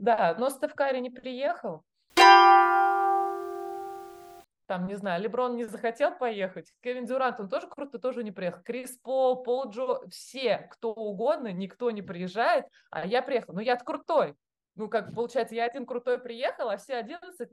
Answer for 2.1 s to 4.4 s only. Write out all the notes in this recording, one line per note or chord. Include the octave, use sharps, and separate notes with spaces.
F4 G4 G5 B5